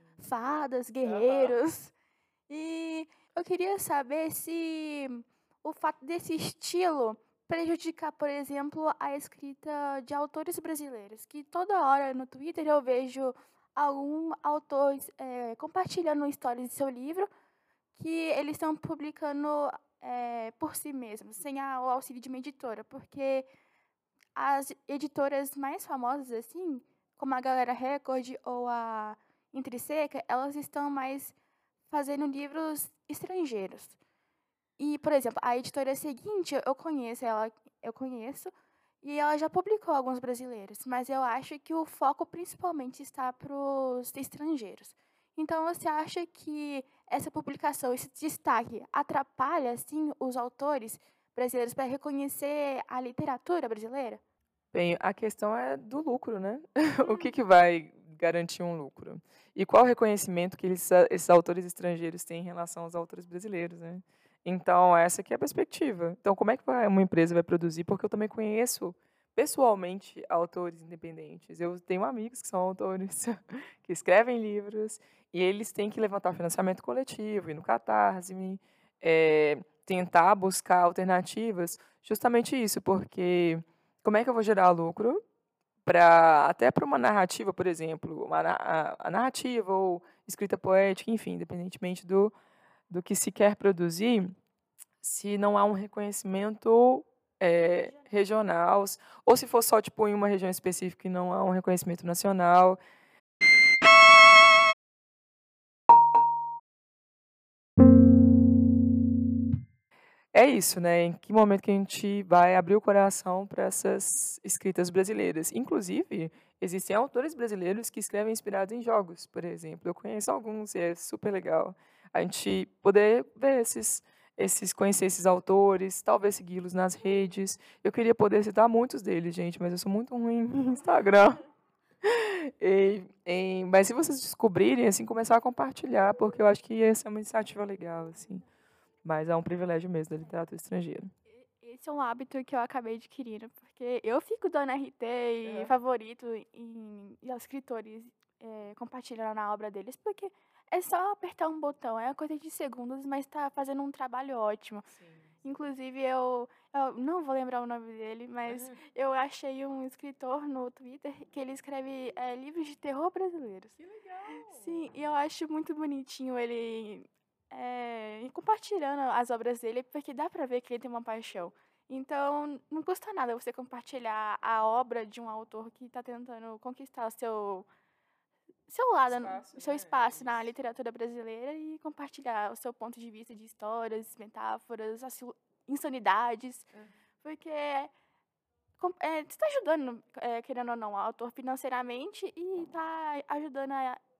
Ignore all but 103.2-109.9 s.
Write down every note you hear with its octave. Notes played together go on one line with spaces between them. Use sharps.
C7
E5 C#6
A#5
A#5
F#2 A#3 C4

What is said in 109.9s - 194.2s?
É isso, né? Em que momento que a gente vai abrir o coração para essas escritas brasileiras? Inclusive, existem autores brasileiros que escrevem inspirados em jogos, por exemplo. Eu conheço alguns e é super legal. A gente poder ver esses, esses conhecer esses autores, talvez segui-los nas redes. Eu queria poder citar muitos deles, gente, mas eu sou muito ruim no Instagram e, e, mas se vocês descobrirem, assim, começar a compartilhar, porque eu acho que essa é uma iniciativa legal, assim. Mas é um privilégio mesmo da literatura estrangeira. Esse é um hábito que eu acabei adquirindo, porque eu fico dando RT e é. favorito em, em escritores é, compartilhando a obra deles, porque é só apertar um botão, é coisa de segundos, mas está fazendo um trabalho ótimo. Sim. Inclusive, eu, eu não vou lembrar o nome dele, mas uhum. eu achei um escritor no Twitter que ele escreve é, livros de terror brasileiros. Que legal! Sim, e eu acho muito bonitinho ele é, compartilhando as obras dele, porque dá pra ver que ele tem uma paixão. Então, não custa nada você compartilhar a obra de um autor que está tentando conquistar o seu seu lado, espaço, seu né? espaço na literatura brasileira e compartilhar o seu ponto de vista de histórias, metáforas, insanidades, uhum. porque é, você está ajudando, é, querendo ou não, o autor financeiramente e está ajudando a